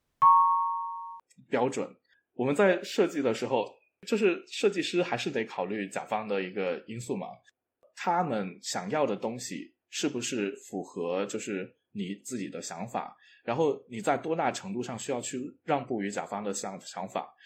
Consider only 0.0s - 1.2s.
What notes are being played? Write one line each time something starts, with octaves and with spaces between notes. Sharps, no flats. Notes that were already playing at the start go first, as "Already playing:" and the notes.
A#5 C#6